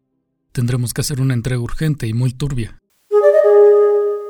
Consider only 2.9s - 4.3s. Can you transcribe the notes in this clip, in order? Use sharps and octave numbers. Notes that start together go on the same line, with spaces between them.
G#4
D5
D#5
G#4